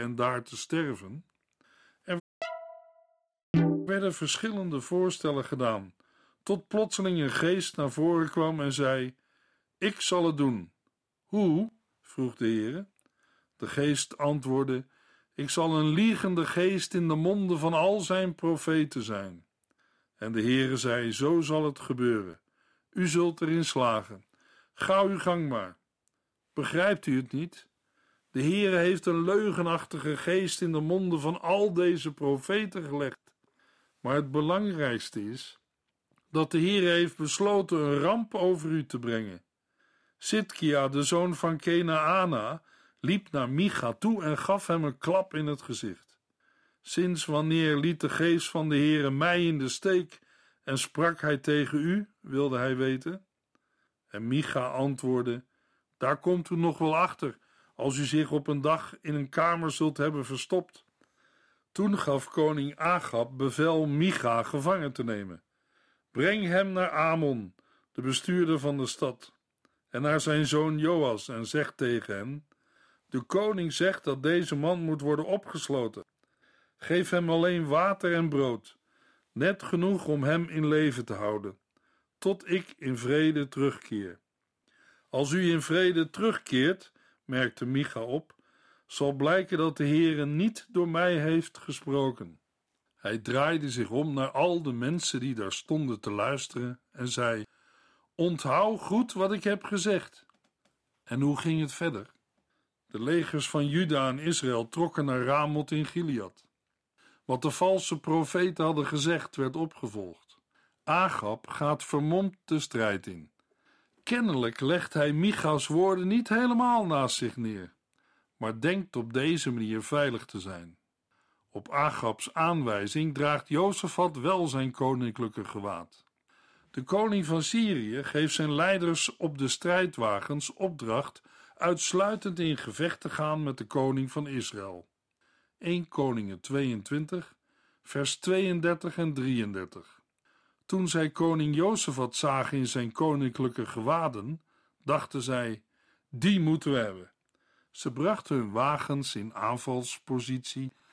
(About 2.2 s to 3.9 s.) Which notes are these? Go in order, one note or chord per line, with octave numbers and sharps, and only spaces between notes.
E5 F5 B5
E3 D4 G4